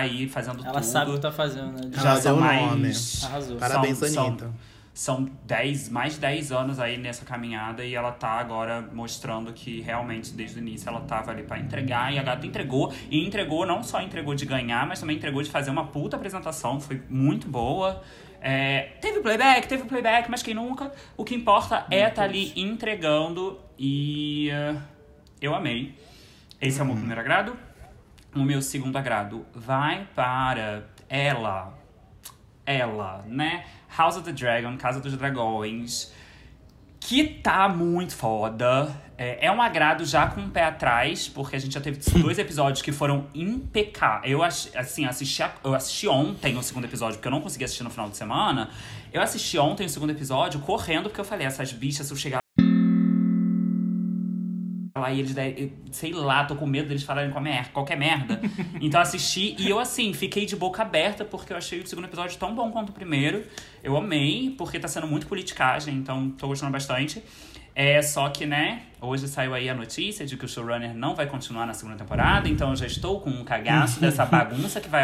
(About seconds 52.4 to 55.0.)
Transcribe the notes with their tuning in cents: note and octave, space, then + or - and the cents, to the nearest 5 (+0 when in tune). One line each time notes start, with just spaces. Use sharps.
F#3 -45 A3 +5 C4 -20